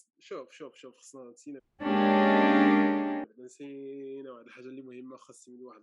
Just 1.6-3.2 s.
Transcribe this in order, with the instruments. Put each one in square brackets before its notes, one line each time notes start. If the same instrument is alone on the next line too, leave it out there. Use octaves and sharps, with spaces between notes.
[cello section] G#3 A#3 C#4 D4 G4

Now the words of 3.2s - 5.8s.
بعدا نسينا واحد الحاجة اللي مهمة خاص من واحد